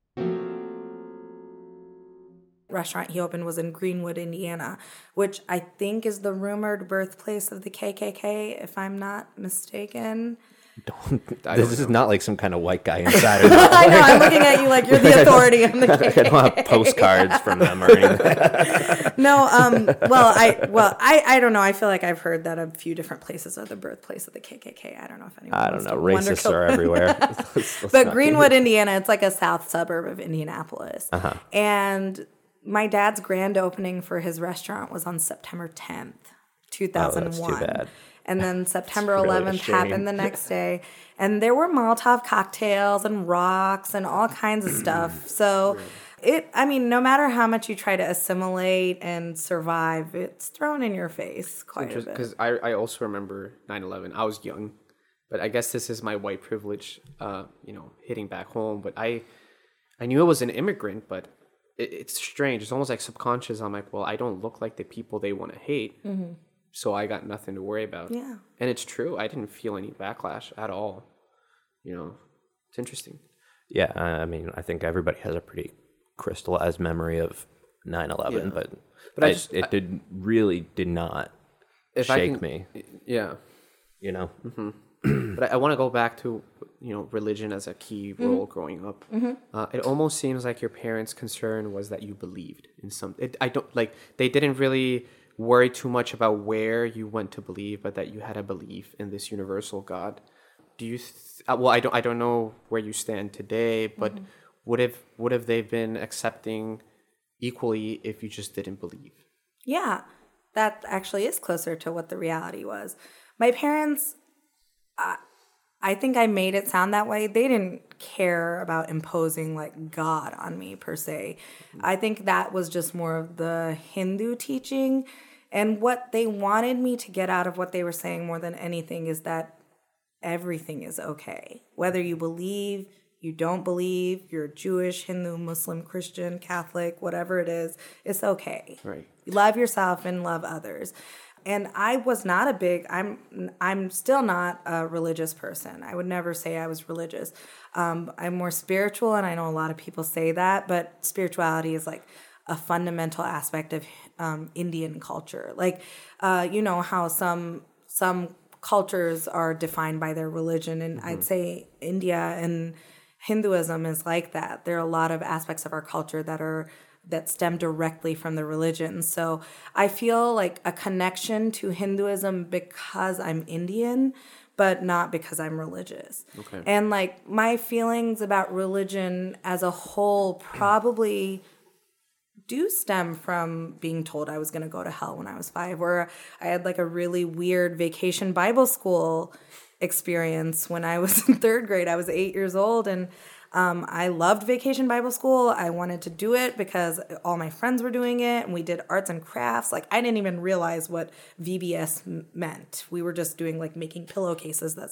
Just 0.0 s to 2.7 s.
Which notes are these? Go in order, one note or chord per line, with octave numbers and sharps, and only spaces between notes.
F3 F#3 A3 A#3 C4 F#4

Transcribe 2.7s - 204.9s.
restaurant he opened was in Greenwood, Indiana, which I think is the rumored birthplace of the KKK, if I'm not mistaken. This is not like some kind of white guy insider. I know I'm looking at you like you're the authority on the I don't have postcards from them or anything. No, um, well, I, well, I, I don't know. I feel like I've heard that a few different places are the birthplace of the KKK. I don't know if anyone. I don't know. Racists are everywhere. Let's- let's But Greenwood, Indiana, it's like a south suburb of Indianapolis, Uh-huh. and my dad's grand opening for his restaurant was on September 10th, 2001. Oh, that's too bad. And then September really 11th happened the next day, and there were Molotov cocktails and rocks and all kinds of stuff. So. It, I mean, no matter how much you try to assimilate and survive, it's thrown in your face quite a bit. Because I, I also remember 9-11. I was young, but I guess this is my white privilege, uh, you know, hitting back home. But I, I knew I was an immigrant, but it, it's strange. It's almost like subconscious. I'm like, well, I don't look like the people they want to hate, so I got nothing to worry about. Mm-hmm. Yeah. and it's true. I didn't feel any backlash at all. You know, it's interesting. Yeah, I mean, I think everybody has a pretty crystallized memory of 9/11, Yeah. but But I I just- it did really did not If I shake can- me. Yeah, You know, but I, I want to go back to you know religion as a key role growing up. Uh, it almost seems like your parents' concern was that you believed in some. It, I don't like they didn't really worry too much about where you went to believe, but that you had a belief in this universal God. Do you? Th- uh, well, I don't. I don't know where you stand today, but would have would have they been accepting equally if you just didn't believe? Yeah, that actually is closer to what the reality was. My parents, uh, I think I made it sound that way. They didn't care about imposing like God on me per se. I think that was just more of the Hindu teaching. And what they wanted me to get out of what they were saying more than anything is that everything is okay. Whether you believe, you don't believe, you're Jewish, Hindu, Muslim, Christian, Catholic, whatever it is, it's okay. Right. Love yourself and love others. And I was not a big I'm I'm still not a religious person. I would never say I was religious. Um, I'm more spiritual and I know a lot of people say that, but spirituality is like a fundamental aspect of um, Indian culture. Like, uh, you know how some some cultures are defined by their religion, and I'd say India and Hinduism is like that. There are a lot of aspects of our culture that are that stem directly from the religion. So I feel like a connection to Hinduism because I'm Indian, but not because I'm religious. Okay. And like my feelings about religion as a whole probably do stem from being told I was going to go to hell when I was five, or I had like a really weird vacation Bible school experience when I was in third grade. I was eight years old and um, I loved vacation Bible school. I wanted to do it because all my friends were doing it and we did arts and crafts. Like, I didn't even realize what VBS meant. We were just doing like making pillowcases that